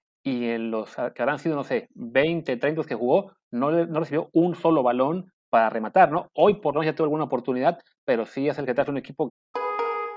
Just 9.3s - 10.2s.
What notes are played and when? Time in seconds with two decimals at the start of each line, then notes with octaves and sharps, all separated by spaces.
9.55 G#4 B4
9.79 A#4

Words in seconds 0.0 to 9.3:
y en los que habrán sido, no sé, 20, 30 que jugó, no, no recibió un solo balón para rematar, ¿no? Hoy por no ya tuvo alguna oportunidad, pero sí es el que trae un equipo